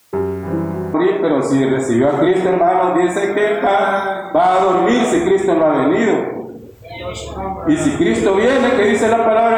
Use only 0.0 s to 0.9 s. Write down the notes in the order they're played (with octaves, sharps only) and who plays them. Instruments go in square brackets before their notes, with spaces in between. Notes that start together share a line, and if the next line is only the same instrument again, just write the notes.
[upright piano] F#2 [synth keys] G4
[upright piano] E3 G3 C4
[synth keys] E4
F#4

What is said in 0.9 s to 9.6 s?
morir, pero si recibió a Cristo, hermano, dice que va, va a dormir si Cristo no ha venido. Y si Cristo viene, ¿qué dice la palabra